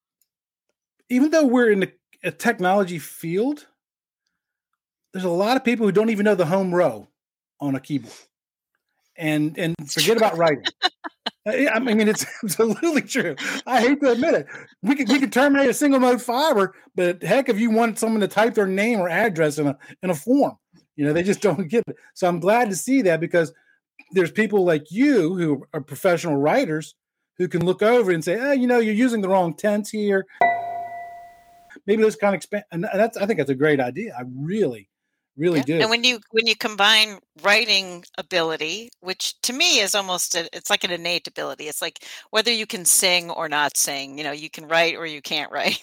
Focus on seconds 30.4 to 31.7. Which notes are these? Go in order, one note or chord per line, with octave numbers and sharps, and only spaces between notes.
F5